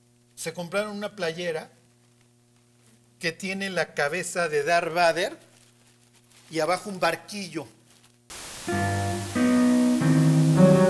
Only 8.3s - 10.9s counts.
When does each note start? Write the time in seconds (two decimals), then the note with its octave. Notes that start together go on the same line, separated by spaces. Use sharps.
8.68 G2 F4
9.35 B3 D#4
10.01 D#3 E3 C4
10.55 F#3 G3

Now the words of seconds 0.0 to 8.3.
se compraron una playera que tiene la cabeza de Darth Vader y abajo un barquillo